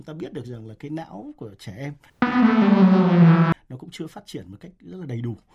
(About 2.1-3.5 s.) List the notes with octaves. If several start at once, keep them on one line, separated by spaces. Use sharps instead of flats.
B3
A3
G3
F#3
F3
E3